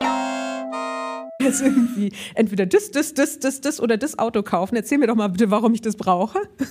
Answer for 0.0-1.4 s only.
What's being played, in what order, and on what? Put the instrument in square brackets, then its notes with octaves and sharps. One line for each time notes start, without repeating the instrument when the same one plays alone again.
[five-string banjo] G#3 A#5 [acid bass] C4 [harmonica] C5 C#5 F5 [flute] E5
[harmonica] A#4 D#5 C6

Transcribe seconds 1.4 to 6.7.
jetzt irgendwie entweder das, das, das, das, das oder das Auto kaufen. Erzähl mir doch mal bitte, warum ich das brauche.